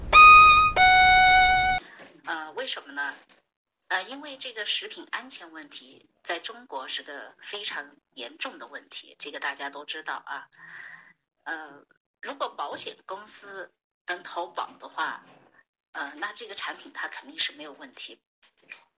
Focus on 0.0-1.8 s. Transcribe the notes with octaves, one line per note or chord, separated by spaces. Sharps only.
D#6
F#5